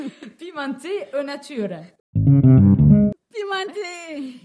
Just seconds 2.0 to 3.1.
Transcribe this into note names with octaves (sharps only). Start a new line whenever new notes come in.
G#1
C#3
C3
G2
D2
G#3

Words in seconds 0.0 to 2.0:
Pimenté au nature?